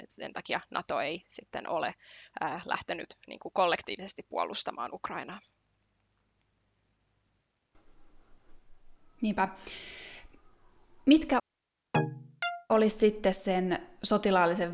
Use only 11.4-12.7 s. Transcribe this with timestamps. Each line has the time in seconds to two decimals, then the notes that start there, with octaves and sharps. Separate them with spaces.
11.94 C3 D#3 A#3 G#5
12.42 F5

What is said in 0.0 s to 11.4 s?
sen takia NATO ei sitten ole äh, lähtenyt niin kuin kollektiivisesti puolustamaan Ukrainaa. Niinpä. Mitkä